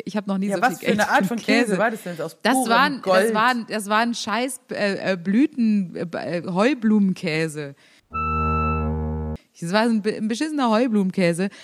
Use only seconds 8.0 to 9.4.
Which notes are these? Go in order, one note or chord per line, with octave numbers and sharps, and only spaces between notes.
D#2 E6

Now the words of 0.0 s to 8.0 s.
Ich habe noch nie Ja, so was viel für Geld eine Art für von einen Käse war das denn? Aus Das waren, Gold. das waren, das waren scheiß äh, äh, Blüten, äh, äh, Heublumenkäse.